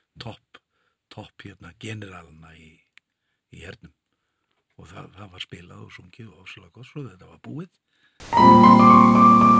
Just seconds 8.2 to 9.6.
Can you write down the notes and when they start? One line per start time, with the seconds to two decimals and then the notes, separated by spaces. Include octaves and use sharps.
8.33 A#5
8.37 A#2 G3 C4 B5
8.63 C6
8.79 D6
8.90 C#6
9.15 D6
9.41 D6